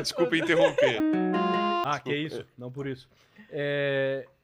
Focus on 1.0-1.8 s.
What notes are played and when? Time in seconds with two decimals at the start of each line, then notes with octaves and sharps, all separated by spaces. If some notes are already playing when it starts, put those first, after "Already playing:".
Already playing: D#4
1.13 F#3
1.33 G#3 F4
1.54 G#3